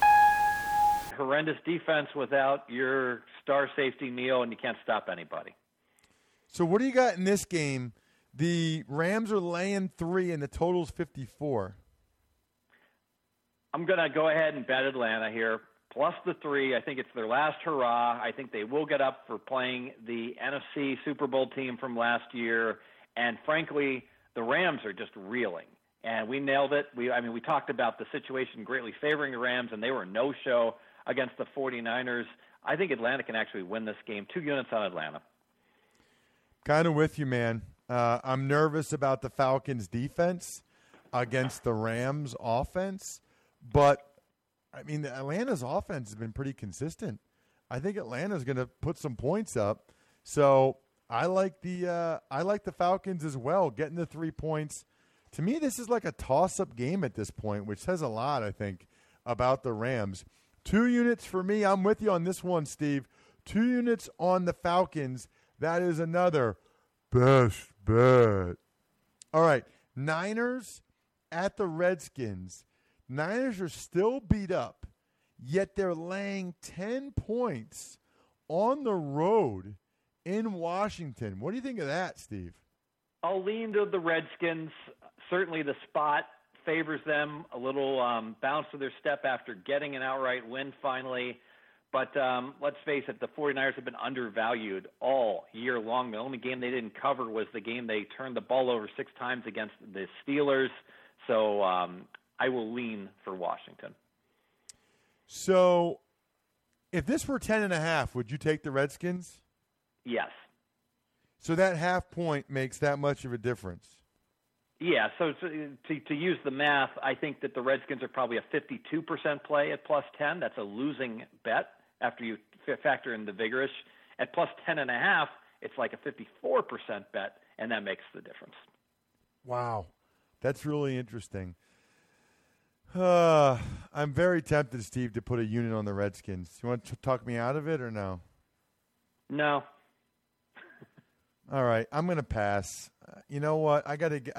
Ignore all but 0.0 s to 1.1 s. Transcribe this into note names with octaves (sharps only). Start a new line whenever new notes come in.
G#5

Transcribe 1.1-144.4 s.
horrendous defense without your star safety Neal, and you can't stop anybody. So what do you got in this game? The Rams are laying three, and the total's fifty-four. I'm going to go ahead and bet Atlanta here, plus the three. I think it's their last hurrah. I think they will get up for playing the NFC Super Bowl team from last year, and frankly, the Rams are just reeling. And we nailed it. We, I mean, we talked about the situation greatly favoring the Rams, and they were no show against the 49ers. I think Atlanta can actually win this game. Two units on Atlanta. Kind of with you, man. Uh, I'm nervous about the Falcons' defense against the Rams' offense, but I mean, Atlanta's offense has been pretty consistent. I think Atlanta's going to put some points up. So I like the uh, I like the Falcons as well, getting the three points. To me, this is like a toss-up game at this point, which says a lot, I think, about the Rams. Two units for me. I'm with you on this one, Steve. Two units on the Falcons that is another best bet. All right, Niners at the Redskins. Niners are still beat up, yet they're laying 10 points on the road in Washington. What do you think of that, Steve? I'll lean to the Redskins. Certainly the spot favors them a little um, bounce to their step after getting an outright win finally. But um, let's face it, the 49ers have been undervalued all year long. The only game they didn't cover was the game they turned the ball over six times against the Steelers. So um, I will lean for Washington. So if this were 10 and a half, would you take the Redskins? Yes. So that half point makes that much of a difference. Yeah, so to, to, to use the math, I think that the Redskins are probably a 52% play at plus 10. That's a losing bet after you factor in the vigorish. At plus ten and a half, it's like a 54% bet, and that makes the difference. Wow. That's really interesting. Uh, I'm very tempted, Steve, to put a unit on the Redskins. You want to talk me out of it or no? No. All right, I'm going to pass. Uh, you know what? I got to